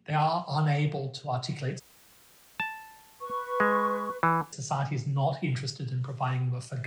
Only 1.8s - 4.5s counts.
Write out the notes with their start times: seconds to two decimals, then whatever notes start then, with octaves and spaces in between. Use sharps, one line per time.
2.60 A5
3.21 B4 C#6
3.60 G#3
4.23 E3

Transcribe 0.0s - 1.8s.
They are unable to articulate.